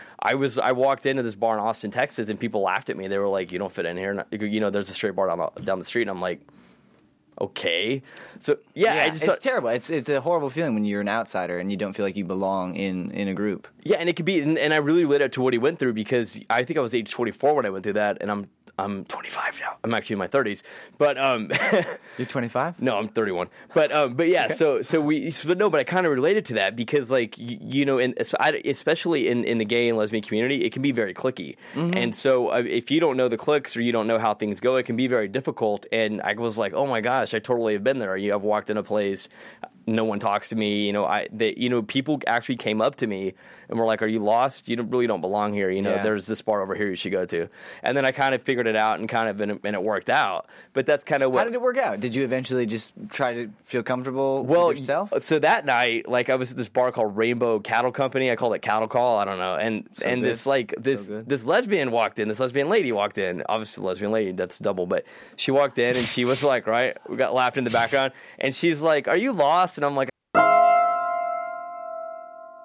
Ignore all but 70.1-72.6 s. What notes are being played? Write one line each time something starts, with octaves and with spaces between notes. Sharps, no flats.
E5 F5 C6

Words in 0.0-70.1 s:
I was I walked into this bar in Austin, Texas, and people laughed at me. They were like, "You don't fit in here." You know, there's a straight bar down the, down the street, and I'm like, "Okay." So yeah, I just it's terrible. It's it's a horrible feeling when you're an outsider and you don't feel like you belong in in a group. yeah, and it could be, and, and I really related to what he went through because I think I was age 24 when I went through that, and I'm I'm 25 now. I'm actually in my 30s, but um. You're 25. No, I'm 31. But um, but yeah, so so we but no, but I kind of related to that because like you, you know, in, especially in in the gay and lesbian community, it can be very cliquey, and so uh, if you don't know the cliques or you don't know how things go, it can be very difficult. And I was like, oh my gosh, I totally have been there. You have walked in a place. No one talks to me. You know, I they, you know people actually came up to me and were like, "Are you lost? You don't, really don't belong here. You know, Yeah. there's this bar over here you should go to." And then I kind of figured it out and kind of and it, and it worked out. But that's kind of what How did it work out? Did you eventually just try to feel comfortable well, with yourself? So that night, like I was at this bar called Rainbow Cattle Company. I called it Cattle Call. I don't know. And So and good. this like this good. this lesbian walked in. This lesbian lady walked in. Obviously, lesbian lady. That's double. But she walked in and she was like, right. We got laughed in the background, and she's like, "Are you lost?" And I'm like,